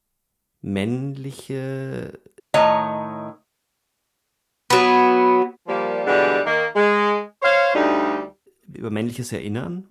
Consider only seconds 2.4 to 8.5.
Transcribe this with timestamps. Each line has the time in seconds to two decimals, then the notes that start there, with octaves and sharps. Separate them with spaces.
2.54 A2 D#3 A3 C#5 D#5 A#5
4.70 F#3 B3
5.68 F3 G3 A#3
6.06 B2 D3 E3 G3 G#3 D4
6.45 D#3 A#3
6.76 G#3
7.43 C5 C#5 F5
7.74 D2 G3 D#4